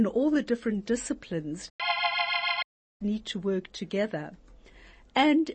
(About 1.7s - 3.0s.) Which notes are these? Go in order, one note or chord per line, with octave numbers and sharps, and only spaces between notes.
F5 G#5 C6